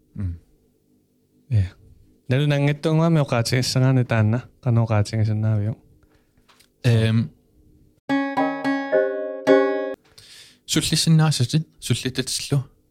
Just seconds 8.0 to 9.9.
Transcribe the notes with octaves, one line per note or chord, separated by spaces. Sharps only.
C#4
C#4 A#4 D#5 G5 B5
C#4
D4 G4 C5 D#5
C#4 D4 G4 C5 D#5